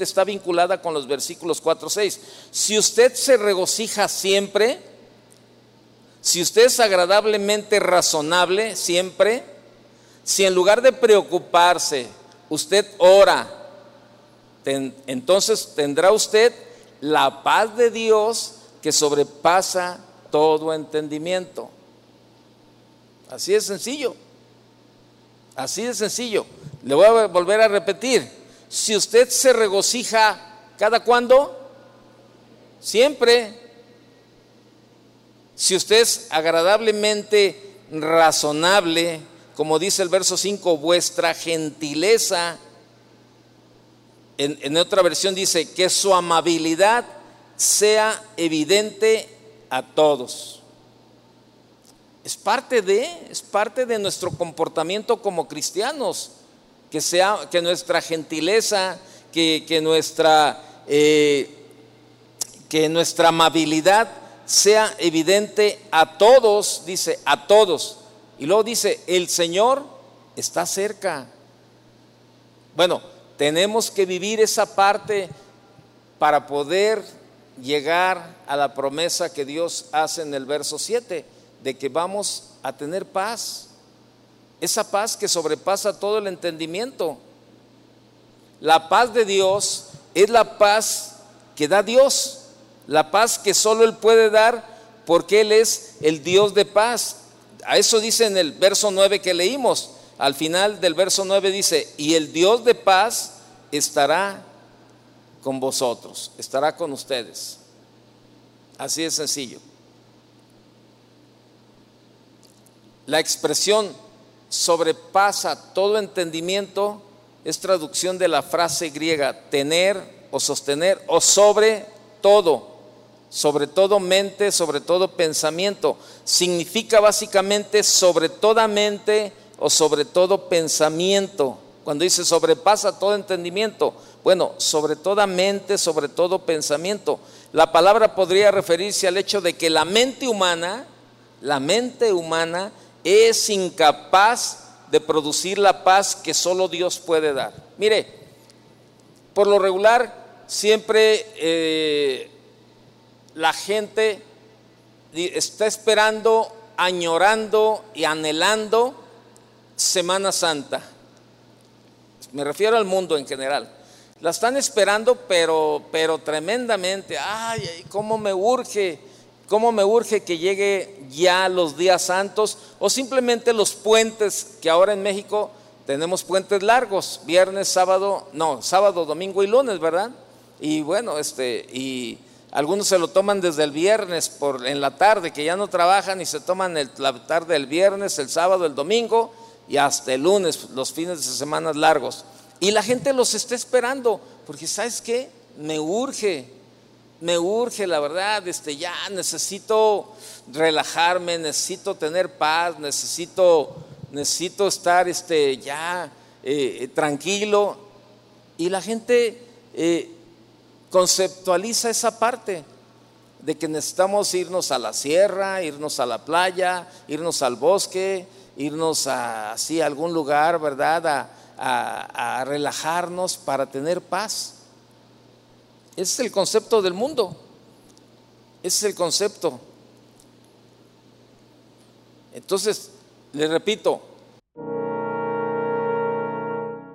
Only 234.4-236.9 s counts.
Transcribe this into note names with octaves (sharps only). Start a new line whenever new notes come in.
B1 D#3 A3 C#4 A#4